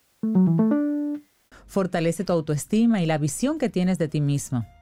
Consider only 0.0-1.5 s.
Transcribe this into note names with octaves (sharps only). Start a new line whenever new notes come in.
A3
F#3
E3
A3
D4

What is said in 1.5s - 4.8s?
fortalece tu autoestima y la visión que tienes de ti mismo.